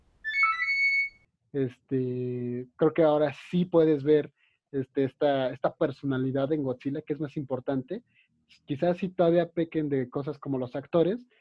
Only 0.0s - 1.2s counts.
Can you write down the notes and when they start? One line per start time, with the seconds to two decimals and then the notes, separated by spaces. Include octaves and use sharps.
0.24 A6
0.34 C#7
0.43 E6
0.52 B6
0.62 C#7